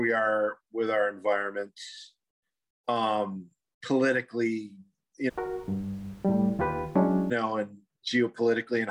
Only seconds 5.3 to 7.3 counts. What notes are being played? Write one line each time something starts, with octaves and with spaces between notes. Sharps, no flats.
F#4 A#4
G2
A2 G3
D#2 F4 G4 B4
F#3 G#3 C#4 D4 E4